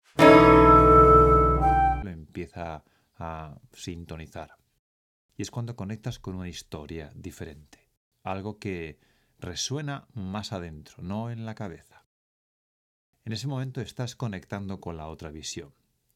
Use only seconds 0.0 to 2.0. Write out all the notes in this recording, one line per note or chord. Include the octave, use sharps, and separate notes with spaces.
B1 D3 E3 C#4 D#4 A4
G5